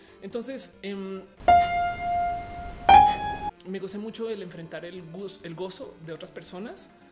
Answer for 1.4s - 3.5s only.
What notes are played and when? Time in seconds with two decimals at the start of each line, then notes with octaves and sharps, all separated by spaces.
1.48 F5
2.89 G5
2.94 G#5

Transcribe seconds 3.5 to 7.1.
me gocé mucho el enfrentar el, el gozo de otras personas